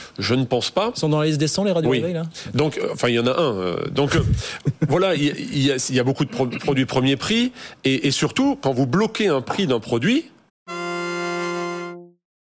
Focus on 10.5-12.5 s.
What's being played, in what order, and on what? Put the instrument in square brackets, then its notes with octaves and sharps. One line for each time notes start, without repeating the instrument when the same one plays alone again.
[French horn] F3 [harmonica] G3 F5 C6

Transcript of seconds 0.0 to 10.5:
Je ne pense pas. Ils sont dans la liste des 100, les radio-réveils, là? Donc, euh, enfin, il y en a un. Euh, donc, voilà, il y, a, il y, a, beaucoup de produits premier prix. Et, et surtout, quand vous bloquez un prix d'un produit,